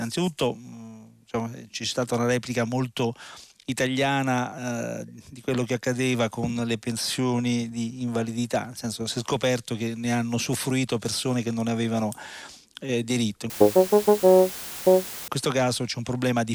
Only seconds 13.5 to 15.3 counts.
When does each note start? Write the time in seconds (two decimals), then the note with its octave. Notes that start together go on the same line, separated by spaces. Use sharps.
13.60 G#2
13.76 F#3
13.92 G#3
14.07 G#3
14.23 F#3
14.87 F#3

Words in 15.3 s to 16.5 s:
questo caso c'è un problema di